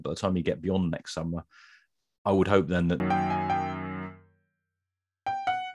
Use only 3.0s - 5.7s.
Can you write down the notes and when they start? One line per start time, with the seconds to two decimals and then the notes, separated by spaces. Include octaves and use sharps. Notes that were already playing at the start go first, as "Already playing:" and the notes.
Already playing: F#2 D#3 F#3 A#3
3.10 G5
3.30 G#5
3.50 G5
5.26 G5
5.47 F#5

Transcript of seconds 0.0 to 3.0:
By the time you get beyond next summer, I would hope then that